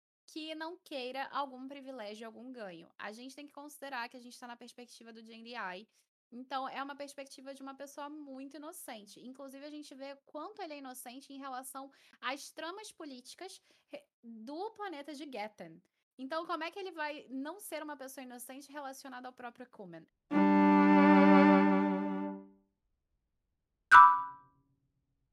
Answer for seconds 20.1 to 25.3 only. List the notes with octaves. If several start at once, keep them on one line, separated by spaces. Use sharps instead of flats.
G3 D4
B5 D6 E6 F#6 G6